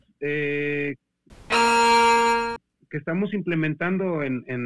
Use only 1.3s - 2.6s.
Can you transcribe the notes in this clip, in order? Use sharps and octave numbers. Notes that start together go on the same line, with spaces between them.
A#3 F6